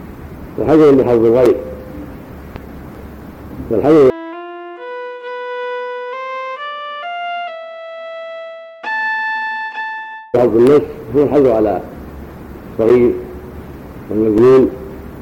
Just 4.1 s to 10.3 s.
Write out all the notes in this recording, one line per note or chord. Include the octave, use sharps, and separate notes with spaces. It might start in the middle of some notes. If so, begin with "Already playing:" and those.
Already playing: E4
F4
B4
B4
C5
D5
F5
E5
A5
A5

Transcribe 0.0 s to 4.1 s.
وحجر لحظ الغير فالحجر